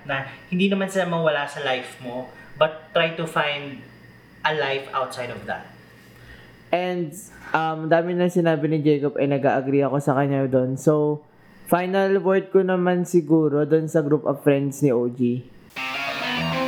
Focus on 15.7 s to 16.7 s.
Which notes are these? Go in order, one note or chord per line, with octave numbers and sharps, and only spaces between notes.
C3
C#3 F5
D#5 F5
D#3 B3 C4
E2 G4 A#5
E3 C4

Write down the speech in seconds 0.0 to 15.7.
Na hindi naman sila mawala sa life mo, but try to find a life outside of that. And um dami na sinabi ni Jacob ay nag-agree ako sa kanya doon. So final word ko naman siguro doon sa group of friends ni OG.